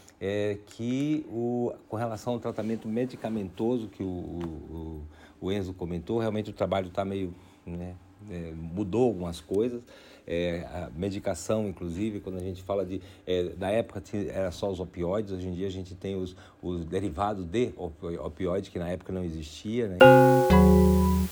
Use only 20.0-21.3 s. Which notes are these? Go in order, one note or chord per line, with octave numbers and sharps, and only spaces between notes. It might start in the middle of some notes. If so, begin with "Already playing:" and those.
C3 C4 F#4 C5 G#5
D#2 F#3 G#4 B5